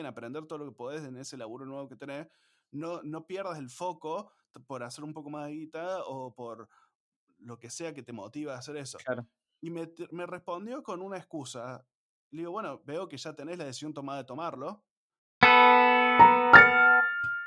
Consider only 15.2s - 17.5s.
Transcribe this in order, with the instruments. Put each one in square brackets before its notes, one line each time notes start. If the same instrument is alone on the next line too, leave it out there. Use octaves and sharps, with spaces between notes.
[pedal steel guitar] B3 A4 B4
[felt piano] A#5
F6 A6 C#7